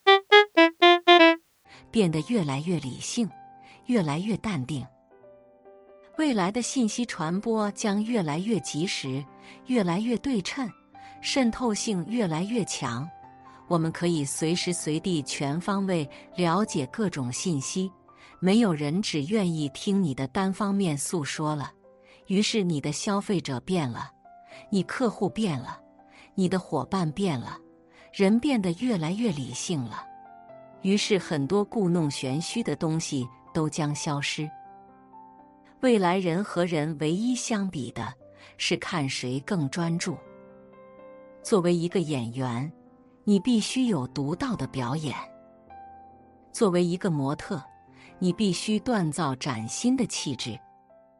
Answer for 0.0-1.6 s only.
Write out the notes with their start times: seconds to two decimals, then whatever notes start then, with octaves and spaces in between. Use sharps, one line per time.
0.07 G4
0.32 G#4
0.57 E4
0.82 F4
1.08 F4
1.19 E4